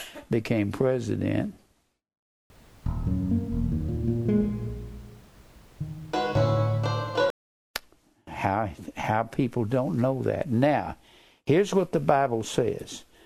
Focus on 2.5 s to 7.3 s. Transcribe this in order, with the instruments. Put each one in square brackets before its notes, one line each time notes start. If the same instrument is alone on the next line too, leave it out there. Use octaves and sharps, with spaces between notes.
[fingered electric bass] D#1
F#2
A#3
E1
D#2
A#2
A#2
G#3
A#1
D#3
[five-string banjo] G#3 F#4 B4
[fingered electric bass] A2 D3 D#3 [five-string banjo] C#4 E4
[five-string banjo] D4 C5
F3 B4 C#5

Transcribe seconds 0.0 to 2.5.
became president.